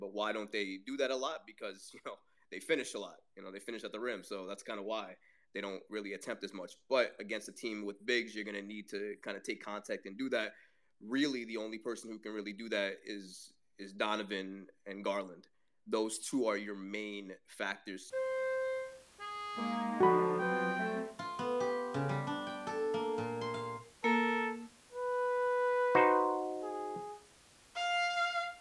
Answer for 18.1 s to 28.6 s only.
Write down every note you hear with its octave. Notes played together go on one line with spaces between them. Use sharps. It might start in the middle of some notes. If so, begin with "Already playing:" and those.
C5
G#4
G#3 A#3 D#4
D3 F3 F#4 B5
F#3 G3 B3 C4 F4 G5
A3
F4
B3
G4
C#3
G3
D4
G5
A4
A#3
A#2
C6
F5
A#3 A4 A#4
B4
D#4 F#4 C5
G#4
F5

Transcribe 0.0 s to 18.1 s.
But why don't they do that a lot? Because you know they finish a lot. You know, they finish at the rim, so that's kind of why they don't really attempt as much. But against a team with bigs, you're going to need to kind of take contact and do that. Really, the only person who can really do that is is Donovan and Garland those two are your main factors.